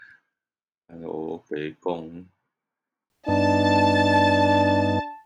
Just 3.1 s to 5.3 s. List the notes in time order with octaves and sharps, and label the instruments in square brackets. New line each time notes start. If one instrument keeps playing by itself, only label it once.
[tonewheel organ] G2 B3 D#4 [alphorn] D4 [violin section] A5 A6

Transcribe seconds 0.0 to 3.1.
还有北宫。